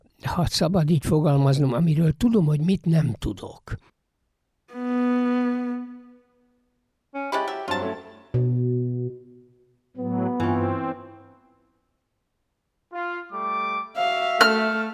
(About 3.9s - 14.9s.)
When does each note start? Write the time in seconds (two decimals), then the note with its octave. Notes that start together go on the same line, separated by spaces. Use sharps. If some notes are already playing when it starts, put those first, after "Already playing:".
4.74 B3
7.14 C#4
7.32 G#3 C#4 E4 G4 B5 A6
7.47 F#3 E5
7.68 G2 F#3 C4 F4 A5 A#5
7.82 A3 C#4 E4
8.34 B2
9.97 A2 F#3 B3
10.40 G2 E3 C4 C#4 F4
12.93 F4
13.31 G3 A3 D6
13.97 F#4 E5 F5
14.41 A3 F6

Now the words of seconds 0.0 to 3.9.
ha szabad így fogalmaznom, amiről tudom, hogy mit nem tudok.